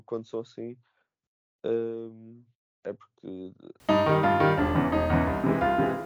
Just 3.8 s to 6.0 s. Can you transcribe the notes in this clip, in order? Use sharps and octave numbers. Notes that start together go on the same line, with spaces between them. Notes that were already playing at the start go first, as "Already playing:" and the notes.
G2 D#4
D#3 G3
G2 F4
D#3 G3
E1 D4
E2 C#3 E3
E1 D#4
E2 C#3 E3
C2
C3 E3 G#3
C2 F4
C3 E3 G#3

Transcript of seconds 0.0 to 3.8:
quando são assim é porque